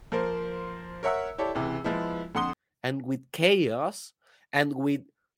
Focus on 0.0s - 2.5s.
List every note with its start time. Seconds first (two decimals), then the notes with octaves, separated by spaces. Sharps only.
0.12 F3 A#3 A#4 C5
1.03 A#4 C#5 E5 F#5 E6
1.38 E4 G4 A4 C#5 D5
1.55 C#2 C3 E3
1.84 F3 G#3 B3 E4
2.35 F2 D3 F#5 C6 D#6 G7